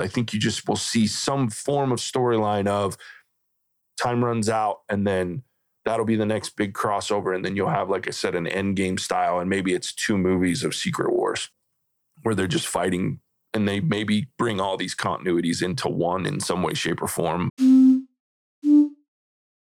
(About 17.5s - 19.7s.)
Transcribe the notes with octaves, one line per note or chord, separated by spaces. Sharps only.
C4
D4